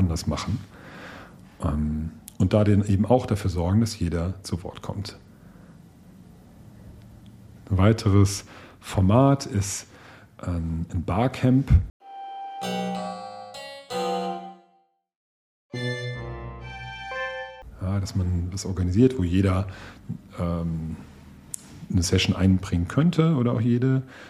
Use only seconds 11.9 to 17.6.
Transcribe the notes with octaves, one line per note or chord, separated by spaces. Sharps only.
G5
B1 G4 F#5
G#2
C#4
F3 F#3 B3 F4 G5
B2 D5 A6 C7
B1 A#2
G5 A5
C5 A6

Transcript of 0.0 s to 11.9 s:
anders machen. Ähm, und da dann eben auch dafür sorgen, dass jeder zu Wort kommt. Ein weiteres Format ist ähm, ein Barcamp